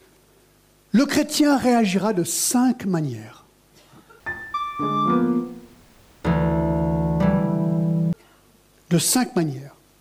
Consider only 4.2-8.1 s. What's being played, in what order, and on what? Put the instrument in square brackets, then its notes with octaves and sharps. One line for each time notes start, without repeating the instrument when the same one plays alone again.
[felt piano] A6
[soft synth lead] D6
[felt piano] D3 G#3
F3 A#3 B3
[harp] D2 E3
E3 G3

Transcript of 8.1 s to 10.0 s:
De cinq manières.